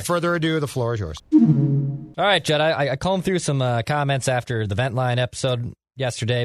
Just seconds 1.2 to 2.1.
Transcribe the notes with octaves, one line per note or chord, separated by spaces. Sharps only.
D#4
A#3
D#3
C#3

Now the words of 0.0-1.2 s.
further ado, the floor is yours.